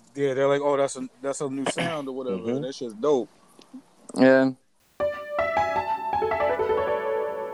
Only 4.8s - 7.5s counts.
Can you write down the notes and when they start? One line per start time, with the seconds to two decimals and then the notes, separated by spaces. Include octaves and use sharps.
5.00 D5
5.39 E5
5.57 G#5
5.76 A5
6.13 G#5
6.22 A4
6.31 E5
6.40 D5
6.49 B4
6.59 A4
6.69 A4
6.77 C#5
6.87 D5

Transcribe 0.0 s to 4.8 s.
yeah, they're like, oh, that's a that's a new sound or whatever. Mhm. That shit's dope. Yeah,